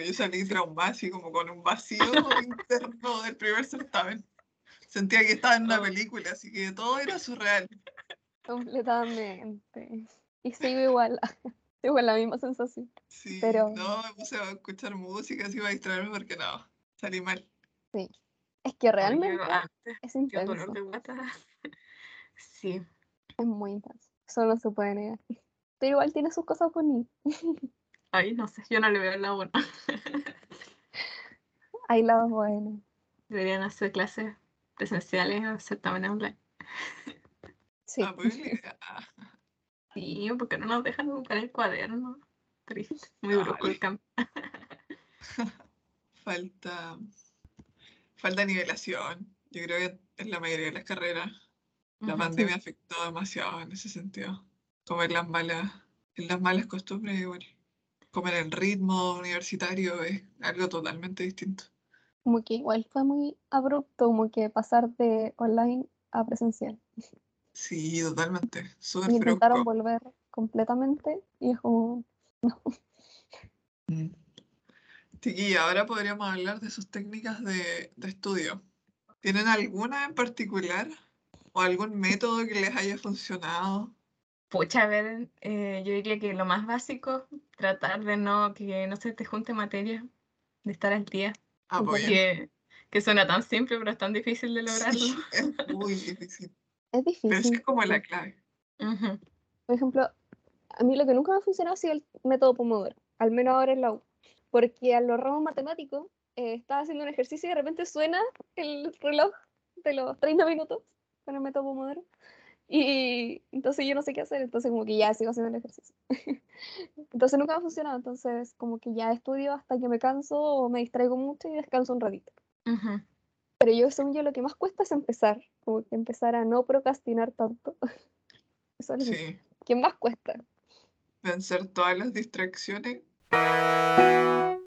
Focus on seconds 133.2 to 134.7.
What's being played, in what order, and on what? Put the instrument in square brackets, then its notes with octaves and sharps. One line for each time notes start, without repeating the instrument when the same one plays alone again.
[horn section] E3 [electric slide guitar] A#4 D#5 [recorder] F#5
[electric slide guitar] B3 B4 G#5 [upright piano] F#4